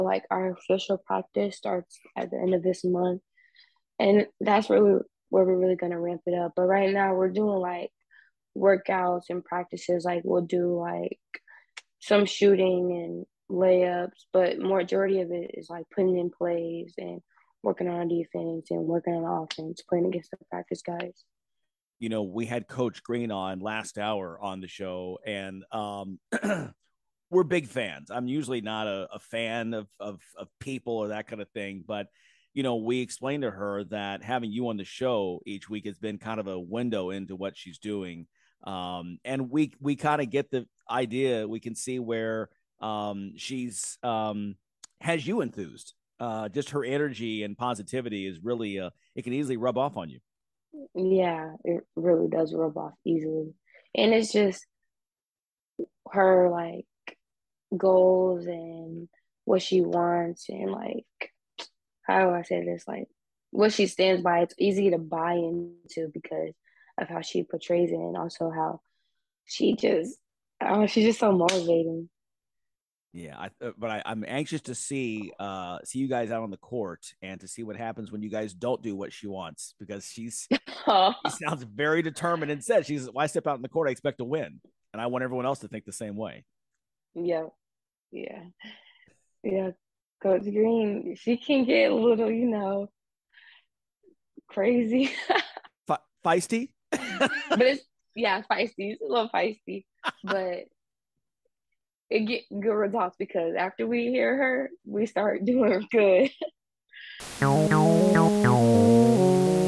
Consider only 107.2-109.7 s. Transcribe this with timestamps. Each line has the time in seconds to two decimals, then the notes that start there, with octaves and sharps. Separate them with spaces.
107.41 C#3 G#3
107.56 D#3
107.71 D#3
107.85 E3
108.00 F#3
108.15 E3
108.44 B2
108.58 A#2 A#3
108.74 G#2
108.88 A#2
109.02 B2
109.17 C#3 F#3
109.46 D#3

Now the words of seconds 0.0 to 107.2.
Like our official practice starts at the end of this month, and that's really where we're really gonna ramp it up. But right now, we're doing like workouts and practices. Like we'll do like some shooting and layups, but majority of it is like putting in plays and working on defense and working on offense, playing against the practice guys. You know, we had Coach Green on last hour on the show, and um, we're big fans. I'm usually not a, a fan of, of of people or that kind of thing, but you know, we explained to her that having you on the show each week has been kind of a window into what she's doing. Um, and we we kind of get the idea. We can see where um, she's um, has you enthused. Uh, just her energy and positivity is really uh, it can easily rub off on you. Yeah, it really does rub off easily, and it's just her like goals and what she wants and like how do I say this like what she stands by. It's easy to buy into because of how she portrays it and also how she just oh she's just so motivating. Yeah, I, uh, but I, I'm anxious to see uh see you guys out on the court and to see what happens when you guys don't do what she wants because she's she sounds very determined and says she's why step out in the court I expect to win and I want everyone else to think the same way. Yeah, yeah, yeah. Coach Green, she can get a little, you know, crazy, Fe- feisty. but it's yeah, feisty. It's a little feisty, but it get good results because after we hear her, we start doing good.